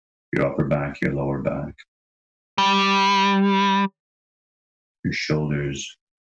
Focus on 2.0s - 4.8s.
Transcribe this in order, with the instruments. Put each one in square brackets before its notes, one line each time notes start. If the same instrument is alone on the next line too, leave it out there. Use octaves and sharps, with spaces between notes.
[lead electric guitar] G3